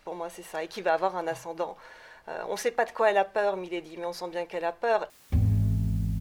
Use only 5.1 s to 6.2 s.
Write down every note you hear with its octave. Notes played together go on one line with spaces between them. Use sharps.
G#1 E2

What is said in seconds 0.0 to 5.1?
Pour moi, c'est ça, et qui va avoir un ascendant. Euh, on ne sait pas de quoi elle a peur, Milady, mais on sent bien qu'elle a peur.